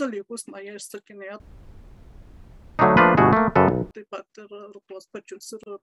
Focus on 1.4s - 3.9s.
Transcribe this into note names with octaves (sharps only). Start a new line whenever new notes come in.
D3 F#3 A3 C4 D4 D#4
F3 A3 A#3 D4 F4 B4
G1 B2 A3 F#4 G#4
A3 A#3
F#2 C#3 A4 B4
B1